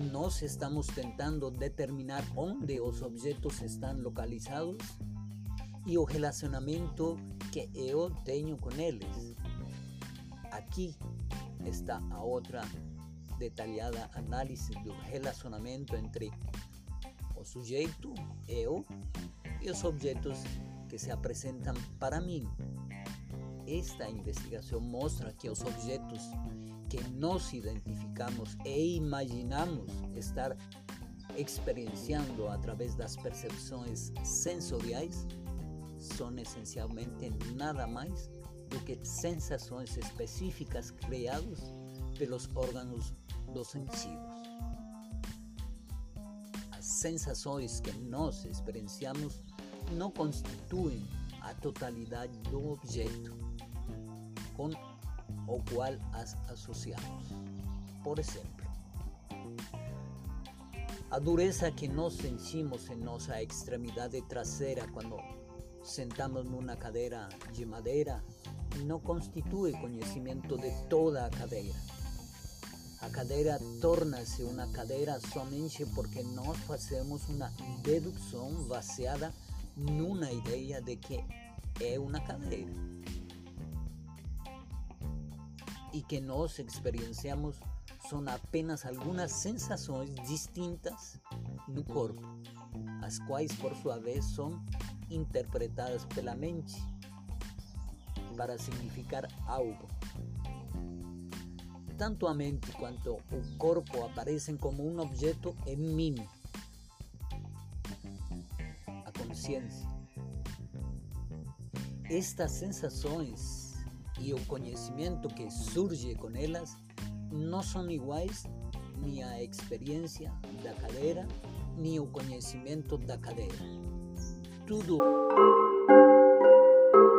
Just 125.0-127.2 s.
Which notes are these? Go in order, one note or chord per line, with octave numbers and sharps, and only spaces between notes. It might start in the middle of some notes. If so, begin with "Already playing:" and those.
Already playing: D4 A4 C5 D6
A#5
E4 G4 A#4 C6
D4 G4 C5
F4 C5
E4 G4 A#4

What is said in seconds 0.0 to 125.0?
nós estamos tentando determinar onde os objetos estão localizados e o relacionamento que eu tenho com eles. Aqui está a outra detalhada análise do relacionamento entre o sujeito, eu, e os objetos que se apresentam para mim. Esta investigação mostra que os objetos que nos identificamos e imaginamos estar experienciando a través das percepções sensoriais são essencialmente nada mais do que sensações específicas criadas pelos órgãos dos sentidos. As sensações que nós experienciamos não constituem a totalidade do objeto, com o cual as asociamos. Por exemplo, a dureza que nós sentimos em nossa extremidade traseira quando sentamos numa cadeira de madeira não constitui conhecimento de toda a cadeira. A cadeira torna-se uma cadeira somente porque nós fazemos uma dedução baseada numa ideia de que é uma cadeira e que nós experienciamos são apenas algumas sensações distintas no corpo, as quais por sua vez são interpretadas pela mente para significar algo. Tanto a mente quanto o corpo aparecem como um objeto em mim, a consciência. Estas sensações e o conhecimento que surge com elas não são iguais nem a experiência da cadeira, nem o conhecimento da cadeira. Tudo